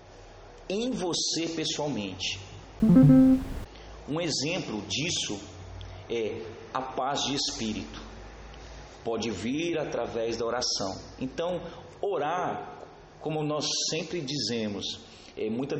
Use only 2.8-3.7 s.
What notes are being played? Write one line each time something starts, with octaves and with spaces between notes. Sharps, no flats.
A3
F3
C4
D3
C4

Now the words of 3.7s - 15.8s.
Um exemplo disso é a paz de espírito. Pode vir através da oração. Então, orar, como nós sempre dizemos, é, muitas